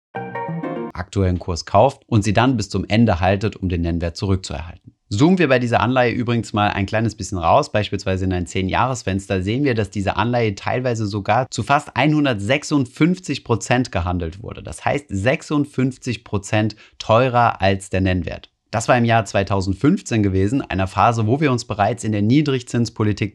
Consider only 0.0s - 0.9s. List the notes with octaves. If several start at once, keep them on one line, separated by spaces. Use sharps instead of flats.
B1 A#4 G5
A#4 C#5 G5 A#5
E3
C#4 D#4 F4 F#4 C5
A#3 F4 A#4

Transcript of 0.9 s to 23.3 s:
aktuellen Kurs kauft und sie dann bis zum Ende haltet, um den Nennwert zurückzuerhalten. Zoomen wir bei dieser Anleihe übrigens mal ein kleines bisschen raus, beispielsweise in ein 10-Jahres-Fenster, sehen wir, dass diese Anleihe teilweise sogar zu fast 156 Prozent gehandelt wurde. Das heißt 56 Prozent teurer als der Nennwert. Das war im Jahr 2015 gewesen, einer Phase, wo wir uns bereits in der Niedrigzinspolitik